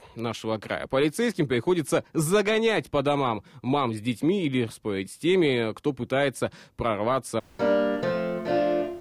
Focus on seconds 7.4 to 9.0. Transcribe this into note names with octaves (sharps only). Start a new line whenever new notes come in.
G3 A#3 D4
F3 A3 C4
F3 A3 D4 F4